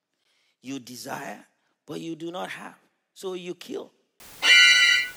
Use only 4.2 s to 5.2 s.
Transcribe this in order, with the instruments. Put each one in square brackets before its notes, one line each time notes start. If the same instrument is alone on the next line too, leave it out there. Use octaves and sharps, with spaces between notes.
[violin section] F6 F#6 B6 C7 D7